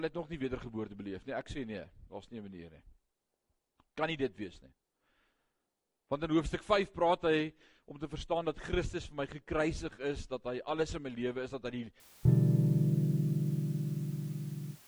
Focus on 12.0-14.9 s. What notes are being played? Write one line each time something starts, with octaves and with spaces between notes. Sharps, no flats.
B2 D3 E3 G3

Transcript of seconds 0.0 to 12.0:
het nog nie wedergeboorte beleef nie. Ek sê nee, daar's nie 'n manier nie. Kan nie dit wees nie. Want in hoofstuk 5 praat hy om te verstaan dat Christus vir my gekruisig is, dat hy alles in my lewe is, dat hy die